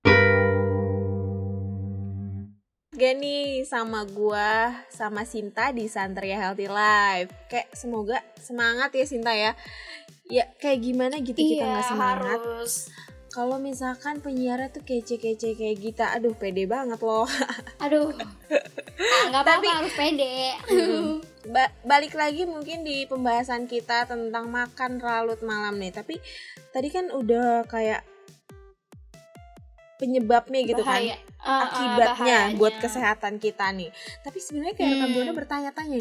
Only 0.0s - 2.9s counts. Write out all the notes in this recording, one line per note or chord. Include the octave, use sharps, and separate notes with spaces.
G2 A#4 B4